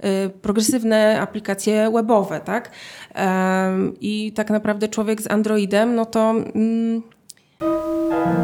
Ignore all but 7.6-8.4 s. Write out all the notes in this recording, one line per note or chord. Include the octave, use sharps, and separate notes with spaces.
E4 D#5
B4 D#5 F5 G#5 A5
F3 A#3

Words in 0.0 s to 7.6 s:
progresywne aplikacje webowe, tak? I tak naprawdę człowiek z Androidem, no to mm,